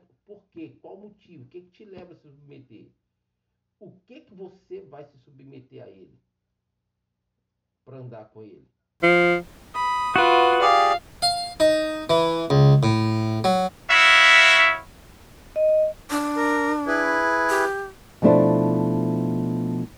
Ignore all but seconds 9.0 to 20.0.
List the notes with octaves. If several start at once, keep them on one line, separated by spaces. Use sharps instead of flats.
F3
B5 D#6
F4 F#4 B4
G4 G#4 D5 F5
F5
D#4
E3
C#2
A2
F#3
E4 F#4 C#5 E5 F5
D#5
D4
A#4
E4 G#4 B4
G4
B2 F3 A3 D4 E4 C5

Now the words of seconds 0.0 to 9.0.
Por quê? Qual motivo? O que, que te leva a se submeter? o que que você vai se submeter a ele para andar com ele?